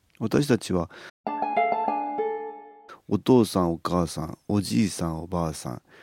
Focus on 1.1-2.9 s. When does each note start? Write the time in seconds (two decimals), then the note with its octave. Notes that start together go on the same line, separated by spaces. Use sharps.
1.27 D4 A5
1.42 G#5
1.56 A4 F5
1.72 A5
1.87 D4 G#5
2.18 A4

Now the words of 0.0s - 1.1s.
私たちは